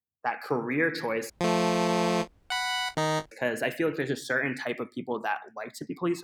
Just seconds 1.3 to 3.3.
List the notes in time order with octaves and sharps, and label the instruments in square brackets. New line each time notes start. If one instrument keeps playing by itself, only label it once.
[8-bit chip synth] F3 A3
F#5 B5
D#3 D#4